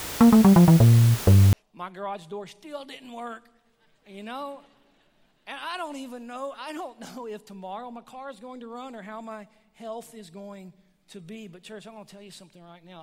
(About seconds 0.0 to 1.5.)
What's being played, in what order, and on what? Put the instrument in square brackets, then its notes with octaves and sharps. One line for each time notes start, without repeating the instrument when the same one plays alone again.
[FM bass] A#3
A3
G3
F3
E3
A#2
G2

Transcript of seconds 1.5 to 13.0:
My garage door still didn't work. You know, and I don't even know, I don't know if tomorrow my car is going to run or how my health is going to be. But, church, I'm going to tell you something right now.